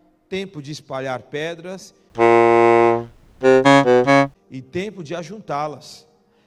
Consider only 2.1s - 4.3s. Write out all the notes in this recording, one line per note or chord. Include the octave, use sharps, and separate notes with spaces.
A#2
C3
C#3
B2
C#3